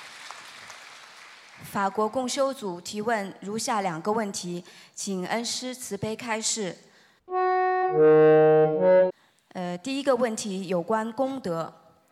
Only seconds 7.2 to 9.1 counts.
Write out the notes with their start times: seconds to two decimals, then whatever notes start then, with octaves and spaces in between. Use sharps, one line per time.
7.30 F#4
7.91 D#3
8.75 F#3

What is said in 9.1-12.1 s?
呃，第一个问题有关功德，